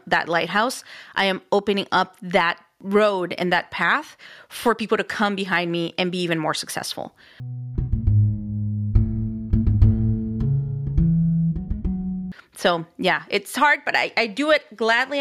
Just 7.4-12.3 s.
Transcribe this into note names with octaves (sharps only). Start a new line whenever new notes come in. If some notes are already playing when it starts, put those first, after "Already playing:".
Already playing: B2
B2
A2
G#2
A2
A2
G#2
A2
C#3
D#3
E3
F#3
G#3
F#3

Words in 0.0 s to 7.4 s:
that lighthouse. I am opening up that road and that path for people to come behind me and be even more successful.